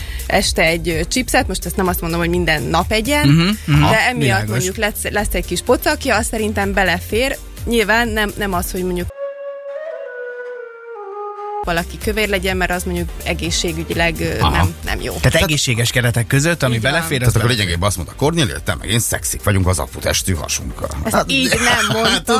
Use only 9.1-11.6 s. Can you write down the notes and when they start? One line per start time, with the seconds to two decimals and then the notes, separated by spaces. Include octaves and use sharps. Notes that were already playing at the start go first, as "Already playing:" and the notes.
Already playing: C#5
9.67 C#5
9.76 D#5
9.85 E5
9.91 B4
9.96 C#5
10.05 B4
10.44 B4
10.55 A#4
10.95 G#4
11.03 G4
11.12 G#4
11.35 G#4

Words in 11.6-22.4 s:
valaki kövér legyen, mert az mondjuk egészségügyileg Aha. nem, nem jó. Tehát egészséges keretek között, ami Így belefér, az Tehát akkor lényegében azt mondta Kornélia, hogy te meg én szexik vagyunk az aputestű hasunkkal. Ezt így nem mondtam.